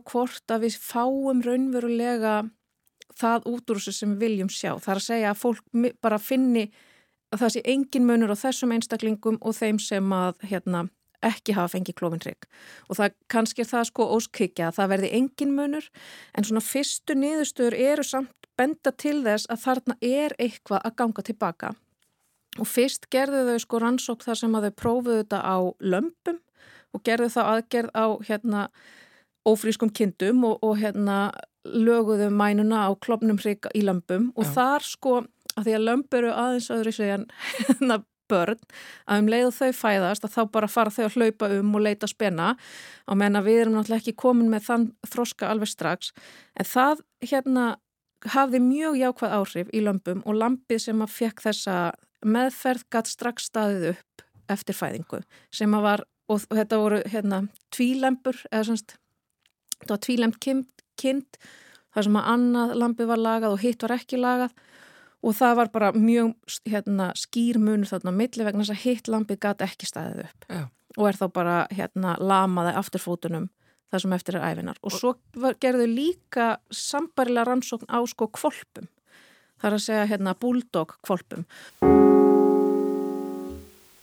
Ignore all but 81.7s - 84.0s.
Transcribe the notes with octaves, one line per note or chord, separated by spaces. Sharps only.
F#3 G#3 C#4 F#4 G#4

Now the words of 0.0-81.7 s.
hvort að við fáum raunverulega það út úr þessu sem við viljum sjá. Það er að segja að fólk bara finni það sé engin munur á þessum einstaklingum og þeim sem að hérna, ekki hafa fengið klófinrygg. Og það kannski er það sko óskykja að það verði engin munur en svona fyrstu niðurstöður eru samt benda til þess að þarna er eitthvað að ganga tilbaka. Og fyrst gerðu þau sko rannsók þar sem að þau prófuðu þetta á lömpum og gerðu þá aðgerð á hérna ófrískum kindum og, og hérna löguðu mænuna á klopnum hrygg í lömpum og Já. þar sko að því að lömp eru aðeins öðru segjan hérna börn að um leið þau fæðast að þá bara fara þau að hlaupa um og leita spenna á menn að við erum náttúrulega ekki komin með þann þroska alveg strax. En það hérna hafði mjög jákvæð áhrif í lömpum og lampið sem að fekk þessa meðferð gatt strax staðið upp eftir fæðingu sem að var og, og þetta voru hérna tvílempur eða semst þetta var tvílemp kind, kind þar sem að annað lampi var lagað og hitt var ekki lagað og það var bara mjög hérna, skýr munur þarna milli vegna þess að hitt lampi gatt ekki staðið upp. Já. og er þá bara hérna lamaði afturfótunum það sem eftir er æfinar og svo var, gerðu líka sambarilega rannsókn á sko kvolpum það er að segja hérna bulldog kvolpum